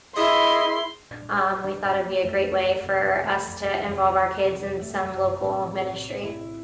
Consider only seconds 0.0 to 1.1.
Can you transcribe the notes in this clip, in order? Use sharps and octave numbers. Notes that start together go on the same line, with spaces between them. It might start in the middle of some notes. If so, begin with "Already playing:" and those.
E4 G#4 D#5 C6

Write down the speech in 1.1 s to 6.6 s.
Um, we thought it would be a great way for us to involve our kids in some local ministry.